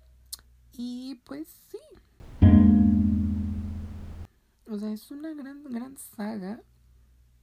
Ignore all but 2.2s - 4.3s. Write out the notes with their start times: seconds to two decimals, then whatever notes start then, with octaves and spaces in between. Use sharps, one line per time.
2.42 E2 G2 G#3 A#3